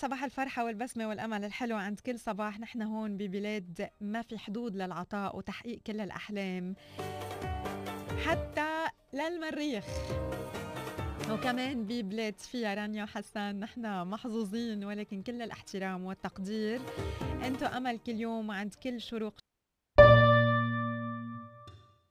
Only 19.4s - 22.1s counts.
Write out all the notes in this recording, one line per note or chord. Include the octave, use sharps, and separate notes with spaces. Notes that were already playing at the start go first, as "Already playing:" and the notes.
A#2 D5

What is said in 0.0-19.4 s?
صباح الفرحة والبسمة والأمل الحلو عند كل صباح. نحن هون ببلاد ما في حدود للعطاء وتحقيق كل الأحلام حتى للمريخ. وكمان ببلاد فيها رانيا وحسان نحن محظوظين ولكن كل الاحترام والتقدير. أنتو أمل كل يوم عند كل شروق